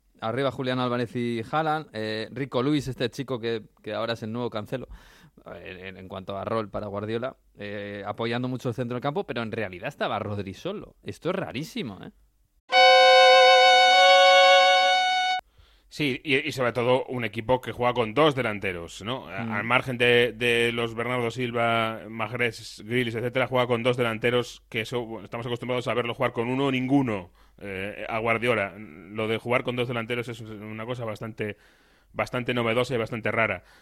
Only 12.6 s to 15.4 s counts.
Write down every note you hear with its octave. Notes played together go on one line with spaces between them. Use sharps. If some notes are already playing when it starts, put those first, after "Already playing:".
C5 F#5
C#5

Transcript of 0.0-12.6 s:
Arriba Julián Álvarez y Haaland. Eh, Rico Luis, este chico que, ahora es el nuevo cancelo eh, en, cuanto a rol para Guardiola, eh, apoyando mucho el centro del campo, pero en realidad estaba Rodri solo. Esto es rarísimo, ¿eh?